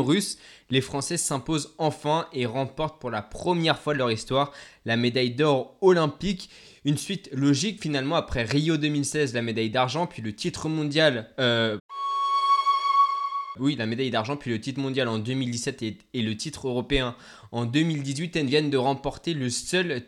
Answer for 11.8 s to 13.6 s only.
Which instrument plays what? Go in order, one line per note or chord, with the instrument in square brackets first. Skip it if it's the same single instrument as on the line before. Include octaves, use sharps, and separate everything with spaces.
[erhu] C#6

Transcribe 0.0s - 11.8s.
Russes, les Français s'imposent enfin et remportent pour la première fois de leur histoire la médaille d'or olympique. Une suite logique finalement après Rio 2016, la médaille d'argent, puis le titre mondial, euh,